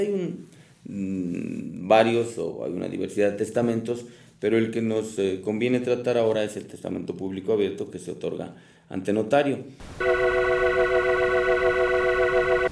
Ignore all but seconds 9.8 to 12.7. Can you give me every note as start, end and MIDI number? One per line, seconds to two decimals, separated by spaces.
10.00 12.67 66
10.00 12.67 71
10.00 12.67 76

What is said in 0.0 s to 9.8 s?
Hay un, mm, varios o hay una diversidad de testamentos Pero el que nos eh, conviene tratar ahora es el testamento público abierto que se otorga ante notario.